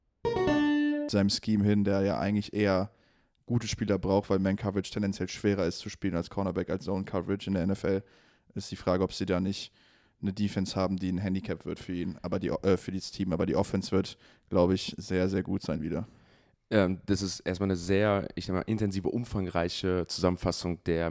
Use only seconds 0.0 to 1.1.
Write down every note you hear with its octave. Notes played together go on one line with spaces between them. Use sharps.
A#4
F#4
D4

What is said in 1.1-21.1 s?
seinem Scheme hin, der ja eigentlich eher gute Spieler braucht, weil Man Coverage tendenziell schwerer ist zu spielen als Cornerback, als Zone Coverage in der NFL. Ist die Frage, ob sie da nicht eine Defense haben, die ein Handicap wird für ihn, aber die, äh, für dieses Team. Aber die Offense wird, glaube ich, sehr, sehr gut sein wieder. Ähm, das ist erstmal eine sehr, ich sag mal, intensive, umfangreiche Zusammenfassung der